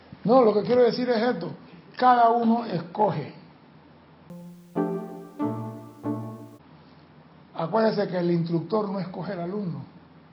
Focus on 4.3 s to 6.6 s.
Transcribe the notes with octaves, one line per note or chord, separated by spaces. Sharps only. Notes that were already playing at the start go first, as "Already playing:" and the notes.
Already playing: F3
F3 A3 D4 G4
A#2 A3 D4
A#2 A3 D4